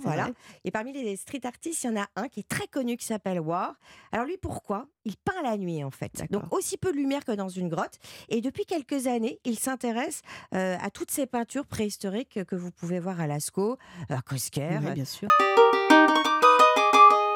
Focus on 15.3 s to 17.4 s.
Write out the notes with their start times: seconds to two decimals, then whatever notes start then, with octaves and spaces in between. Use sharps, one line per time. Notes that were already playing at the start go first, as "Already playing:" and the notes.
Already playing: D5 D#6
15.40 G4
15.57 A#4
15.73 G4
15.90 D#4 D6
16.08 D#4
16.15 C#6
16.24 D#4 D6
16.42 B4 D#6
16.59 D#5 D#6
16.76 G#4 D6
16.93 G#4 D6
17.10 D#5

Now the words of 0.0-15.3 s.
c'est voilà. vrai. Et parmi les street artistes, il y en a un qui est très connu qui s'appelle War. Alors lui, pourquoi? Il peint la nuit en fait. Donc aussi peu de lumière que dans une grotte. Et depuis quelques années, il s'intéresse euh, à toutes ces peintures préhistoriques que vous pouvez voir à Lascaux, à Cosquer, Oui, bien sûr.